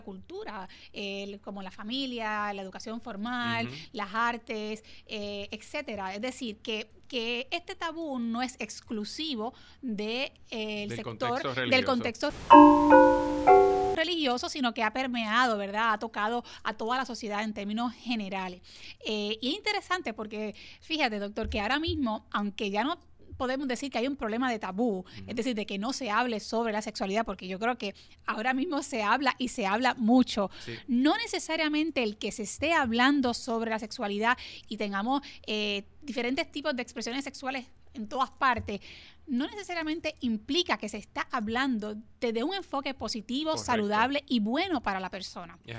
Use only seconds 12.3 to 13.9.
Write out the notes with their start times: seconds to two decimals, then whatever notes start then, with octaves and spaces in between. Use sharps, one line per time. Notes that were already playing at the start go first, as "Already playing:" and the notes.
12.50 D4 F4 D5 A5 A#5 C6
12.90 F4 C5 A5
13.47 G4 B4 F#5 G#5